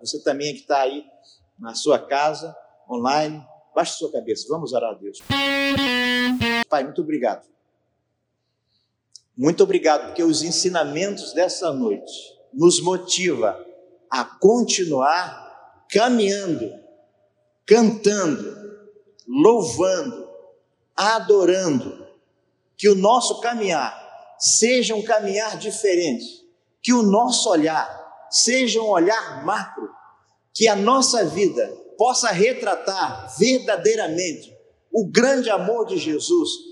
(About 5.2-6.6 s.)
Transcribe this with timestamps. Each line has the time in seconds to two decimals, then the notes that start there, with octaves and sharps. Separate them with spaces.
5.31 C#4
5.77 C#4
5.86 B3
6.41 A#3